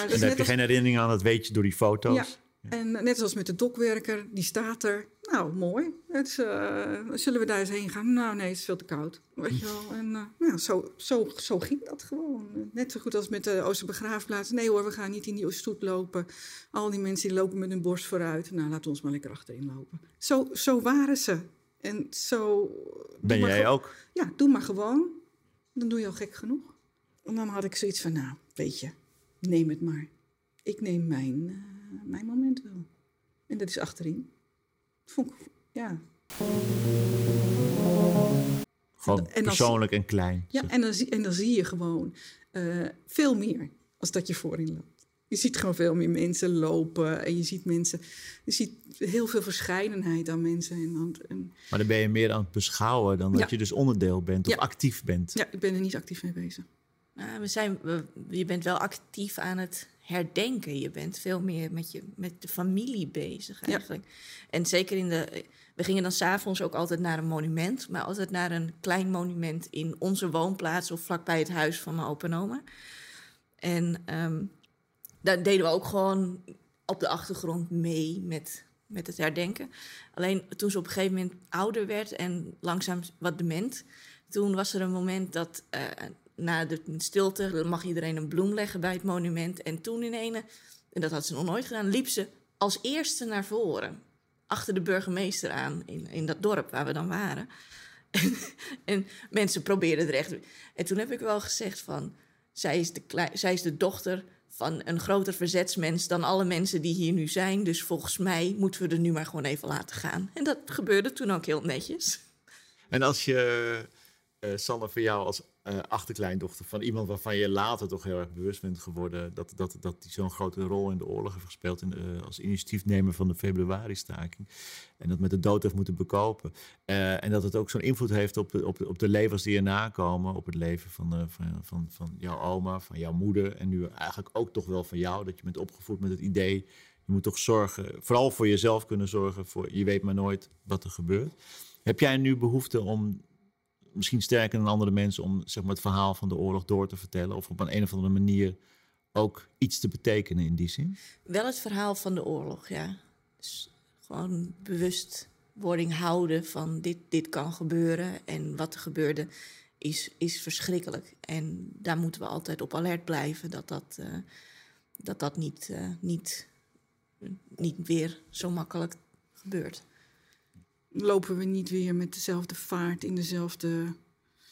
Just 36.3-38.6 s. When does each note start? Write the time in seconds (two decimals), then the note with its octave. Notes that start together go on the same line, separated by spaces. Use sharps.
36.41 F#3 G#3
36.55 A#2
36.70 A#2
36.85 A#2
36.99 F#3
37.13 A#2
37.28 A#2
37.43 F#3
37.57 C#3 B3
37.72 F3 G#3
37.86 F3
37.96 F3 G#3
38.15 C#3 G#3
38.30 C#3
38.44 C#3